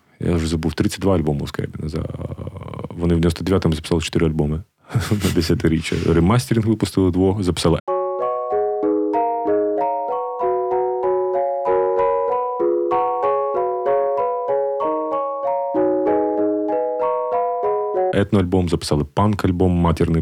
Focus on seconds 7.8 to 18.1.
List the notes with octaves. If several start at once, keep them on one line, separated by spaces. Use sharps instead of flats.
F#4 C#5 G#5 C#6
B4 D#5 F#5 C#6
G#4 D#5 F#5
D#4 G#4 B4
A#4 F5 A#5
D#4 G#4 D#5
C#5 F5 A#5
B4 F#5 A#5 C#6
F#4 B4 F5 B5
F#4 B4 F#5 A#5
F#4 C#5 G#5 B5
C#5 F5 G#5
F#4 A#4 C#5 G#5 B5
A#4 C#5 G#5 B5
B4 F#5 B5
F4 G#4 B4
B4 F#5 A#5 C#6
G#4 C#5 G#5 C#6
F#4 B4 F5 B5
G#4 C#5 F5 A#5 C#6
B4 F5 B5
G#4 C#5 G#5
D#4 A#4 D#5 A#5 C#6
C#5 G#5 C#6
C#5 F5 A#5
D#4 F#4 C#5 G#5
D#4 G#4 B4 D#5 G#5
D#4 G#4 D#5
B4 D#5 G#5
B4 D#5 A#5 C#6
B4 F5 B5
G#4 D#5 F#5 B5
F#4 C#5 F#5